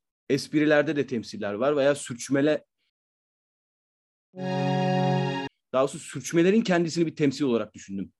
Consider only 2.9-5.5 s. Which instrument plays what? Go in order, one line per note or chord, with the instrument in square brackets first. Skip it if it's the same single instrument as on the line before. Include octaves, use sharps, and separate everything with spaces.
[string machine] C#3 G#5 A#5 [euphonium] F#3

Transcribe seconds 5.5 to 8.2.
daha doğrusu sürçmelerin kendisini bir temsil olarak düşündüm.